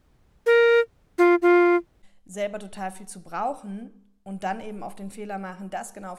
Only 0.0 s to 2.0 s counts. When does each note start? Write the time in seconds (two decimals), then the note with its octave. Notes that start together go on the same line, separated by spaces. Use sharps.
0.46 A#4
1.18 F4
1.42 F4